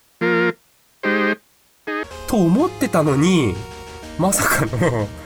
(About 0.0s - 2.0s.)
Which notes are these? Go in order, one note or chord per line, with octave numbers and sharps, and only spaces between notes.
F3 A#3 F4 A#4
G#3 D#4 G4 C5
D#4 G#4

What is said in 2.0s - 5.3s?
と思ってたのにまさかの